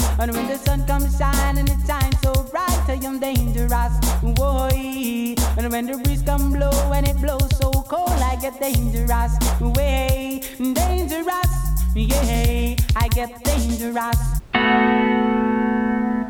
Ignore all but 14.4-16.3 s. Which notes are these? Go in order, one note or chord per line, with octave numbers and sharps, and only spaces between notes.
A3 B3 F#4